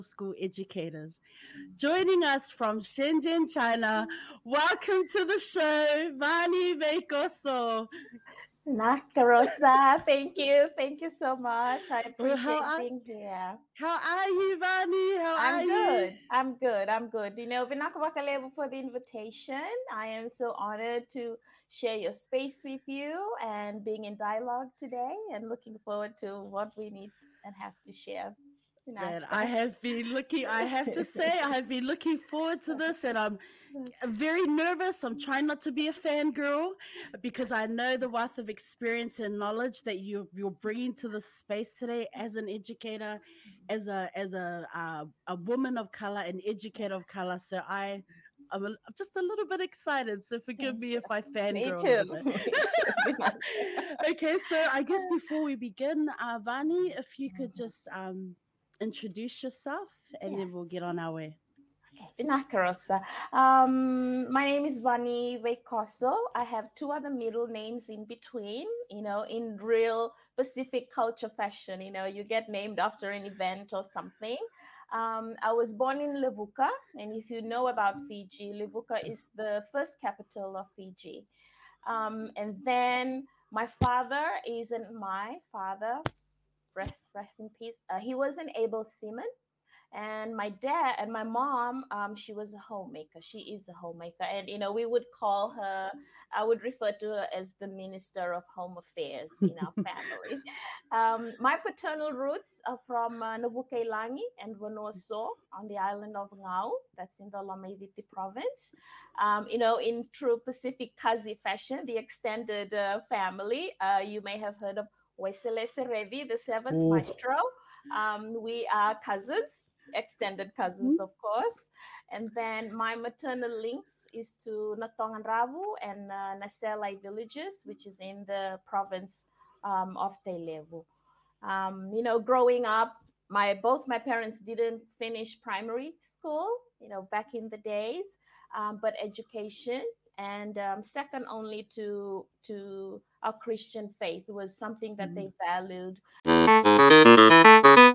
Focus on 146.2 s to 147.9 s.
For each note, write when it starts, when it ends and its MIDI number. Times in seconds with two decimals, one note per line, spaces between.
146.27 146.45 40
146.47 146.58 57
146.65 146.76 44
146.78 146.87 49
146.90 147.03 51
147.05 147.16 46
147.17 147.27 45
147.30 147.44 52
147.44 147.57 57
147.64 147.72 49
147.77 147.87 59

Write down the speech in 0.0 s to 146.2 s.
School Educators. Joining us from Shenzhen, China, welcome to the show, Vani Veikoso. Nakarosa, thank you. Thank you so much. I appreciate Well, are- being here. How are you, Vani? How are I'm you? good. I'm good. I'm good. You know, Vinakawakalebo for the invitation. I am so honored to share your space with you and being in dialogue today and looking forward to what we need and have to share. And I have been looking, I have to say, I have been looking forward to this and I'm very nervous. I'm trying not to be a fangirl because I know the wealth of experience and knowledge that you, you're bringing to this space today as an educator, as a as a uh, a woman of color, an educator of color. So I, I'm, a, I'm just a little bit excited. So forgive me if I too. Me too. okay, so I guess before we begin, uh, Vani, if you could just um, introduce yourself and then we'll get on our way. Vinakarosa. Um, my name is Vani Veikoso. I have two other middle names in between, you know, in real Pacific culture fashion. You know, you get named after an event or something. Um, I was born in Levuka, and if you know about Fiji, Levuka is the first capital of Fiji. Um, and then my father isn't my father, rest, rest in peace. Uh, he was an able seaman and my dad and my mom um, she was a homemaker. She is a homemaker. And you know we would call her i would refer to her as the minister of home affairs in our family. Um, my paternal roots are from uh, Nabukelangi and Wonoso on the island of Ngau. That's in the Lomaiviti province. Um, you know in true pacific kazi fashion the extended uh, family uh, you may have heard of Waisale Serevi, the seventh Ooh. maestro. Um, we are cousins extended cousins of course. And then my maternal links is to Natongan Rabu and uh, Naselai villages which is in the province um, of Tailevu. Um, you know growing up my both my parents didn't finish primary school you know back in the days um, but education and um, second only to to our christian faith. It was something that they valued